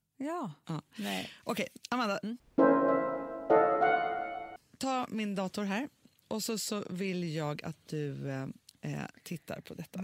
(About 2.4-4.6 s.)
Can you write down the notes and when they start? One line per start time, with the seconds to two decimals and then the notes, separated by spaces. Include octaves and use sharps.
2.58 C#4 E4 A#4 C5 E5 G#5
2.88 E5
3.50 E4 A4 C#5 D#5 F5 F#5
3.81 F5 F#5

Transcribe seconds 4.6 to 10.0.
ta min dator här och så, så vill jag att du eh, eh, tittar på detta.